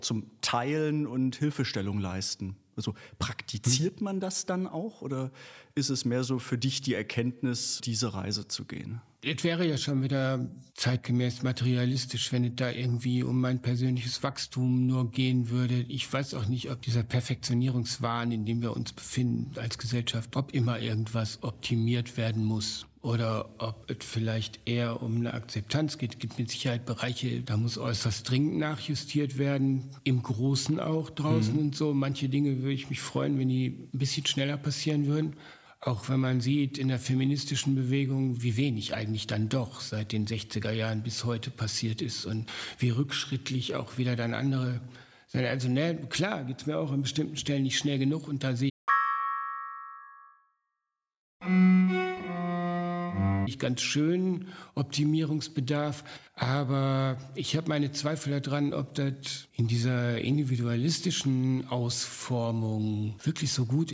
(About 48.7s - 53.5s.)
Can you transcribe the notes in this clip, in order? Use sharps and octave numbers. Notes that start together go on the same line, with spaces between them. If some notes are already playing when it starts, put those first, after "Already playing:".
C#6 D6 E6 G#6 A#6
F#3
F#4
F3
G2